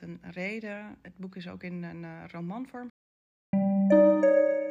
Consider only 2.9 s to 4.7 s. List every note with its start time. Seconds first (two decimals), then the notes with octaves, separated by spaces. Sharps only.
3.53 G3
3.90 D#4 D5
4.23 C#5